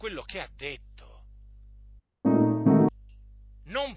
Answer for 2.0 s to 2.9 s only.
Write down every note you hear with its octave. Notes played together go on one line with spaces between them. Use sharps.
A#2 A3 D#4
D#3 A3 D#4 F#4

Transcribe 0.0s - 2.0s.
quello che ha detto.